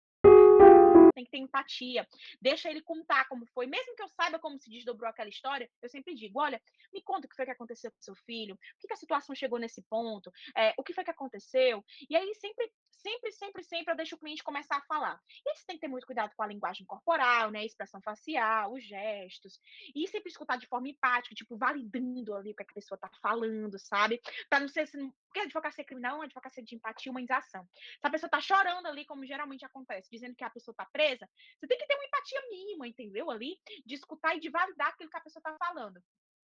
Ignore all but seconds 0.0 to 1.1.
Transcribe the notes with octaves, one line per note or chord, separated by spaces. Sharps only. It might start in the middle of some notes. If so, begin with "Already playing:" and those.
F#4 G#4
F4 G4
E4 F#4